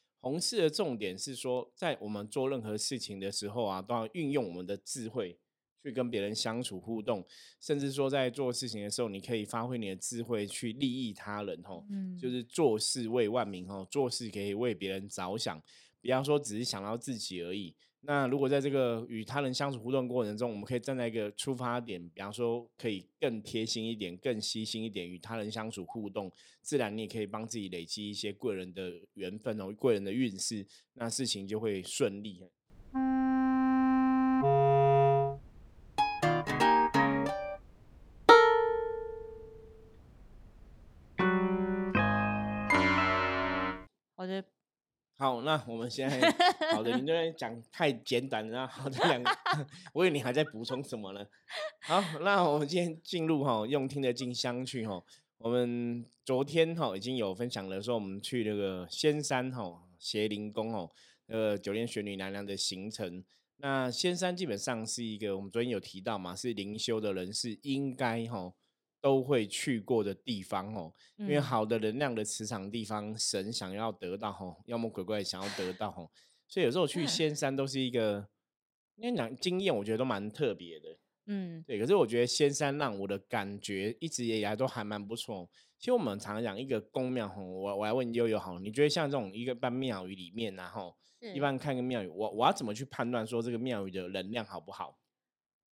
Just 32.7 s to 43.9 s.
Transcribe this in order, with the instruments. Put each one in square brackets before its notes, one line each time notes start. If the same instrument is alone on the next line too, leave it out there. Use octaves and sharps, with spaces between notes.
[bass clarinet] C4
C#3
[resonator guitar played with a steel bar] G#5
B2 D#3 F4 D5
B2 D3 G#3
A#3 D#4 G4 G#5
C#3 G#3 A#3 C#4 A#4
D5 G5
[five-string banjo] A4 A#4
[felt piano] F#3 C#6 F#6 [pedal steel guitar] G3
[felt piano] G#1 [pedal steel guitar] C5 D#5 G#5
[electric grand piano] F#2 D4 C7 [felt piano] B5
[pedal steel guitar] E5